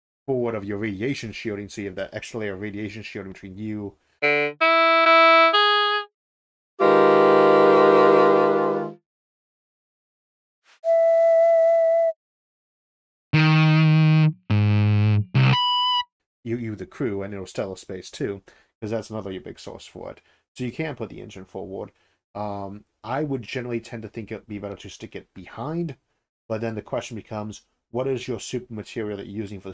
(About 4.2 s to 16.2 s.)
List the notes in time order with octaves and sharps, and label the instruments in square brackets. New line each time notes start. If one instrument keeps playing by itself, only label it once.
[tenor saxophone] D3
E4
E4
G#4
[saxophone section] D#3 G#3 F4 G4 B4
[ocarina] E5
[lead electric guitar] D#3
G#2
C2
B5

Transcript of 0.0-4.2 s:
forward of your radiation shielding, so you have that extra layer of radiation shielding between you